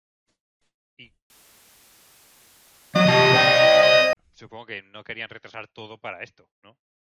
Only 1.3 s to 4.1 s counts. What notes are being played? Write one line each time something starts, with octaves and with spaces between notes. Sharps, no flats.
F#3 D#5
C3 G4 A5
C5 D5 G5
D#5